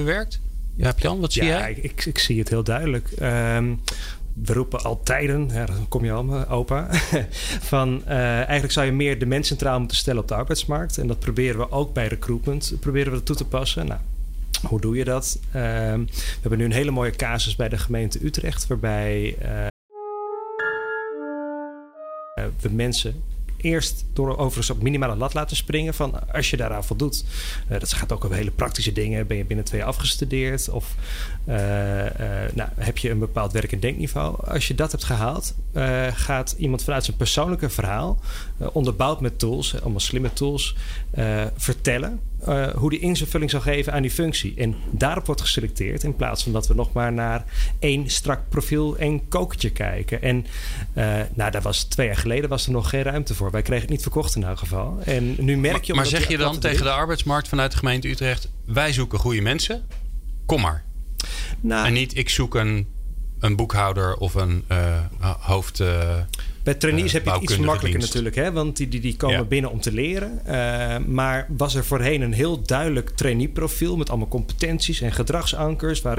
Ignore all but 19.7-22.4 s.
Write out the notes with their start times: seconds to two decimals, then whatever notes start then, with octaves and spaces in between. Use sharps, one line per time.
19.92 G#4
20.28 A4
20.59 F6 G#6 A6
21.12 D4
21.95 D#5